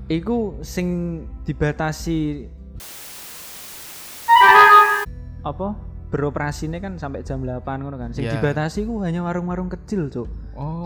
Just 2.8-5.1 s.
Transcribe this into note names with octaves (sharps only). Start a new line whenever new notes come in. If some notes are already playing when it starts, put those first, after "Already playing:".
A#5
B5
G4
A5
G#4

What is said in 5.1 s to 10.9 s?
apa? Beroperasinya kan sampai jam 8 ngono kan. Sing Iya. dibatasi iku hanya warung-warung kecil, Cuk. Oh.